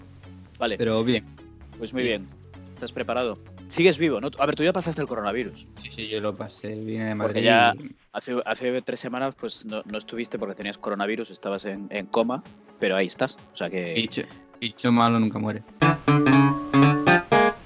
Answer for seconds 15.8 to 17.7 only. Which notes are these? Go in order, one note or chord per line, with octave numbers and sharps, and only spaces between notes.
D3 E3
D3
C3
C#3
C#3
D3
F3 G3
G#3 A#3